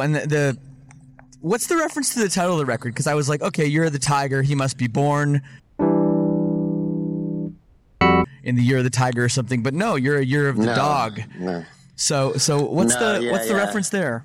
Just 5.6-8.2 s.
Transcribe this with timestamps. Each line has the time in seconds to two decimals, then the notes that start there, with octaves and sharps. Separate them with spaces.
5.79 E3 G3 D4
8.01 F2 G3 F#4 B5 E6 C#7